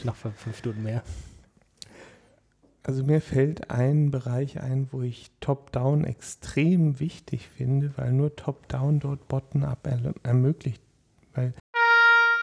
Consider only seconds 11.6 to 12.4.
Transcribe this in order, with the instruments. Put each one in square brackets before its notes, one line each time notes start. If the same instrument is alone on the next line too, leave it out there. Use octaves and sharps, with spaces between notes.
[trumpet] A#4